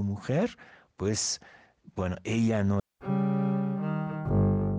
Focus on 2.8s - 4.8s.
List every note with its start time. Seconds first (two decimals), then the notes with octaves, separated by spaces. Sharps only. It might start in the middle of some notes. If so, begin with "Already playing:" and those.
3.02 C#3 G3
3.80 D#3
4.26 G1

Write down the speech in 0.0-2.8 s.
mujer, pues bueno, ella no